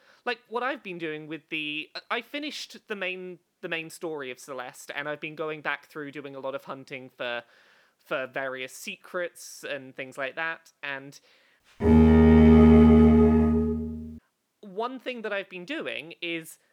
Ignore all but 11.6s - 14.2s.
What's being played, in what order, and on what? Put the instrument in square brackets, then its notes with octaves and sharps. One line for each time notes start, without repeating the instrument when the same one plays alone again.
[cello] D#2 [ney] G#4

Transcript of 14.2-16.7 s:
one thing that I've been doing is